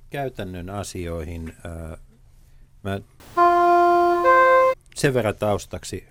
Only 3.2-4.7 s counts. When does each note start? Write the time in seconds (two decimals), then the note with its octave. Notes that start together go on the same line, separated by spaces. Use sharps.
3.37 F4
4.24 C5